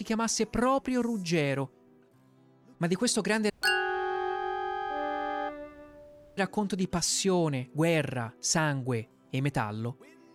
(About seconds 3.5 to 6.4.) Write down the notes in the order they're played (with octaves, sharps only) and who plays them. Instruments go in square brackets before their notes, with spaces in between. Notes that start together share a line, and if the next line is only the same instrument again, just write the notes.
[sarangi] F#4 [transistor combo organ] G#4 G5 [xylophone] F#6 G#6 F7
[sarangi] D4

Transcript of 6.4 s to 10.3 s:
racconto di passione, guerra, sangue e metallo